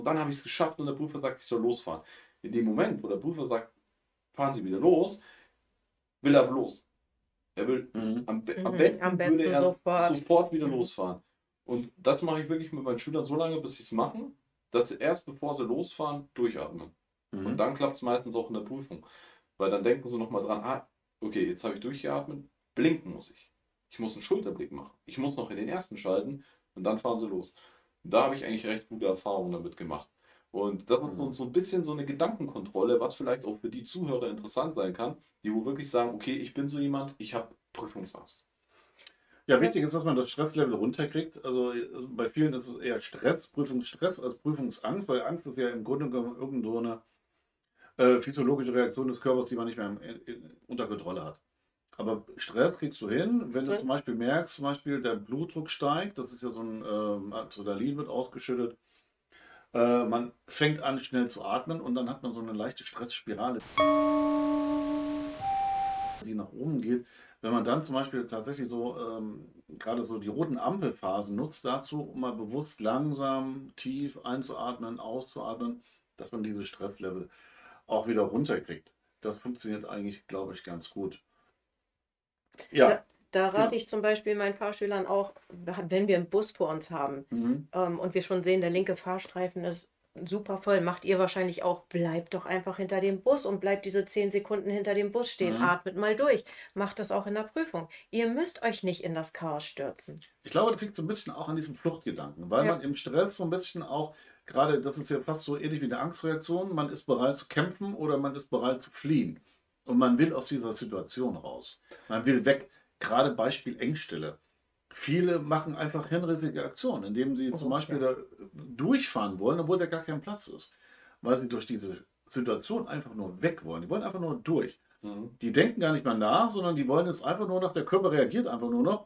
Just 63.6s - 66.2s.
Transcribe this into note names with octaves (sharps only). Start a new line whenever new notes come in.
D4 D#5 C#6
G5